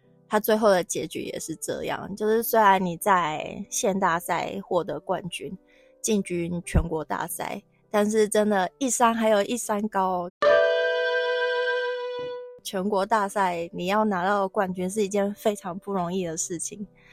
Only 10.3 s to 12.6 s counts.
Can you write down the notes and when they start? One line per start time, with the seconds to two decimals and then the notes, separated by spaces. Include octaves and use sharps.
10.42 A4 B4 D5 E5 G6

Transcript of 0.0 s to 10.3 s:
他最后的结局也是这样，就是虽然你在县大赛获得冠军，进军全国大赛。但是真的，一山还有一山高。